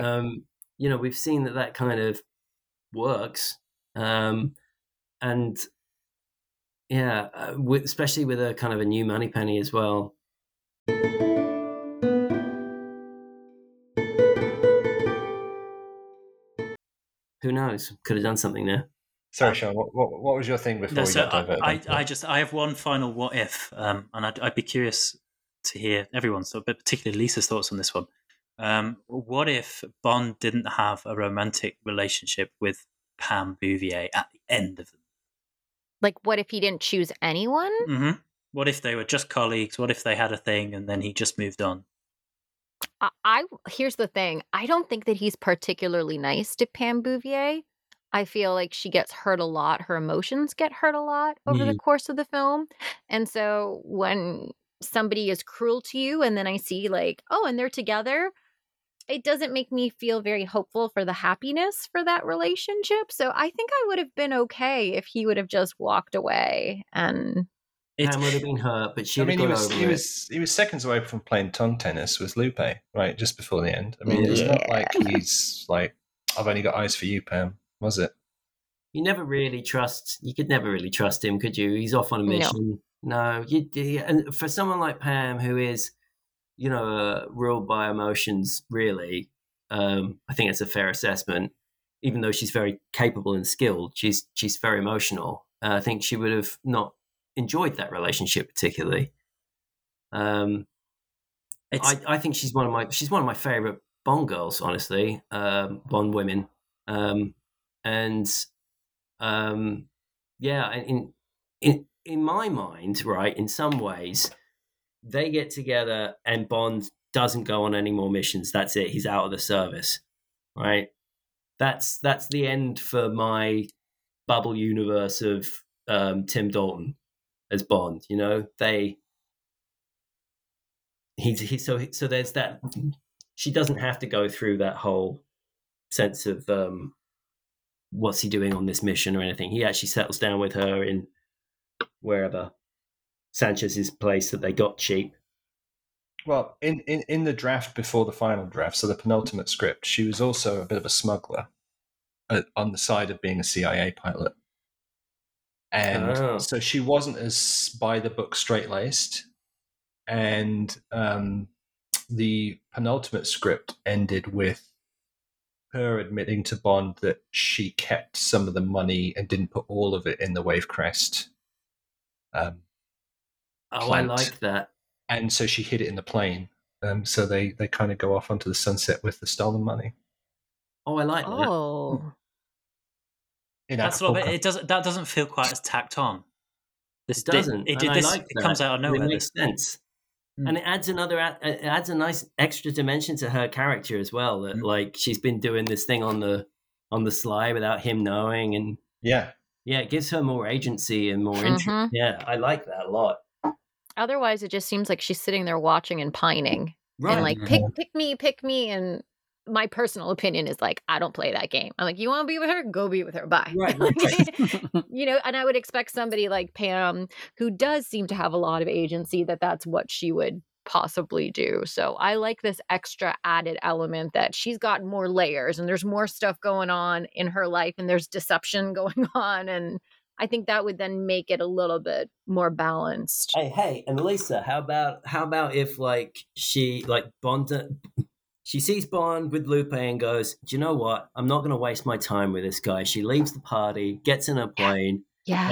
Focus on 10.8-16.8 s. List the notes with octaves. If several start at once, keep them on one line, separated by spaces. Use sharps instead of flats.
A4
A4
E4
D4
B3
E4
G4
A4
B4
G4
A4
B4
A4
A4
G4
A4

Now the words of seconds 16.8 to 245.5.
Who knows? Could have done something there. Sorry, Sean. What, what, what was your thing before No, we so got? I, I, I just I have one final what if, um, and I'd, I'd be curious to hear everyone's, thought, but particularly Lisa's thoughts on this one. Um, what if Bond didn't have a romantic relationship with Pam Bouvier at the end of them? like, what if he didn't choose anyone? hmm What if they were just colleagues? What if they had a thing and then he just moved on? I, I here's the thing. I don't think that he's particularly nice to Pam Bouvier. I feel like she gets hurt a lot. Her emotions get hurt a lot over the course of the film. And so when somebody is cruel to you and then I see like, oh, and they're together, it doesn't make me feel very hopeful for the happiness for that relationship. So I think I would have been okay if he would have just walked away and It's, Pam would have been hurt, but she I mean, he was he it. was he was seconds away from playing tongue tennis with Lupe, right, just before the end. I mean, it's not like he's like, "I've only got eyes for you, Pam." Was it? You never really trust. You could never really trust him, could you? He's off on a mission. No, you. you- And for someone like Pam, who is, you know, uh, ruled by emotions, really, um, I think it's a fair assessment. Even though she's very capable and skilled, she's she's very emotional. Uh, I think she would have not enjoyed that relationship particularly. Um, I, I think she's one of my she's one of my favorite Bond girls, honestly, um, Bond women, um, and um, yeah, in in in my mind, right, in some ways, they get together and Bond doesn't go on any more missions. That's it. He's out of the service, right? That's that's the end for my bubble universe of um, Tim Dalton as Bond. You know, they he's he so so there's that she doesn't have to go through that whole sense of um what's he doing on this mission or anything he actually settles down with her in wherever sanchez's place that they got cheap Well, in, in, in the draft before the final draft, so the penultimate script, she was also a bit of a smuggler uh, on the side of being a CIA pilot. And Oh. so she wasn't as by the book straight laced. And um, the penultimate script ended with her admitting to Bond that she kept some of the money and didn't put all of it in the Wavekrest. Um, oh Plant. i like that and so she hid it in the plane. Um, so they, they kind of go off onto the sunset with the stolen money. oh i like that oh, In that's a little bit. It doesn't. That doesn't feel quite as tacked on. This it doesn't It, and did I this. like it comes out of nowhere. it makes This. sense Hmm. and it adds another it adds a nice extra dimension to her character as well that Hmm. like she's been doing this thing on the on the sly without him knowing and yeah. Yeah it gives her more agency and more interest Mhm. yeah i like that a lot otherwise it just seems like she's sitting there watching and pining right and like pick pick me, pick me, and my personal opinion is like I don't play that game. I'm like, you want to be with her, go be with her. Bye. Right, right, you know, and I would expect somebody like Pam, who does seem to have a lot of agency, that that's what she would possibly do. So I like this extra added element that she's got more layers and there's more stuff going on in her life and there's deception going on and I think that would then make it a little bit more balanced. Hey, hey, and Lisa, how about how about if like she like Bond she sees Bond with Lupe and goes, Do you know what? I'm not gonna waste my time with this guy. She leaves the party, gets in a plane, Yes.